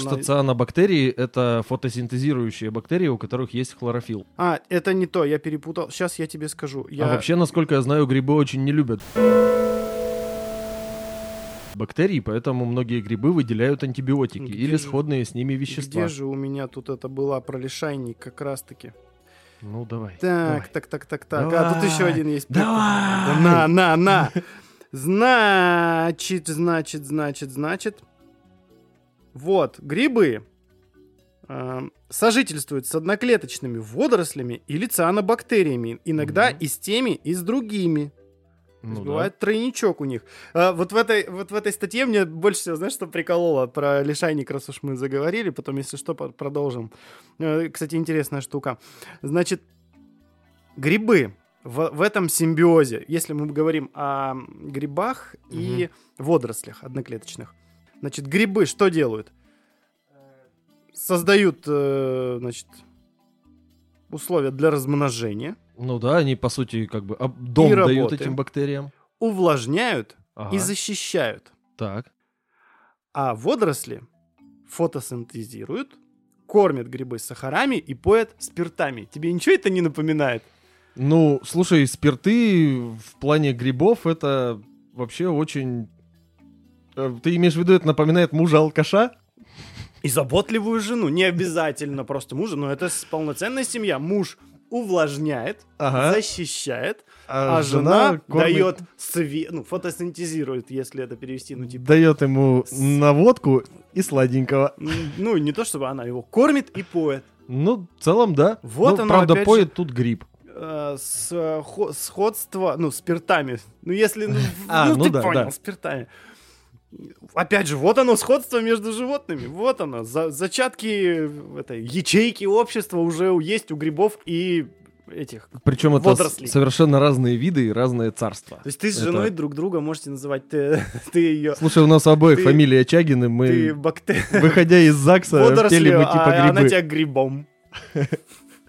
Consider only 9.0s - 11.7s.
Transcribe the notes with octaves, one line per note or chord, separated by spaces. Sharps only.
A3 B4 C5